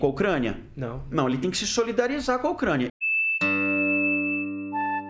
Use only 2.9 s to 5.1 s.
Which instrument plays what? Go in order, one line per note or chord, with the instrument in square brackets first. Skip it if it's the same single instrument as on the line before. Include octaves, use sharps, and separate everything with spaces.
[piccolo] E7
[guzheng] G2 [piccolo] E7
[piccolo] A5